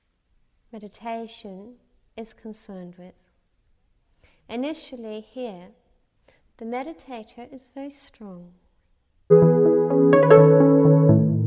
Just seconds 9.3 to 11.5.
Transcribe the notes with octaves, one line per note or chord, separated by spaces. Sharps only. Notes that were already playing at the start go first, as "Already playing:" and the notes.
Already playing: E3 B3 G#4 B4
E3
E3
C#4
D#3 C#5
B4
A4 C#5
D#3
C#4
D#3
A2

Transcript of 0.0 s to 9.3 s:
meditation is concerned with. Initially, here, the meditator is very strong.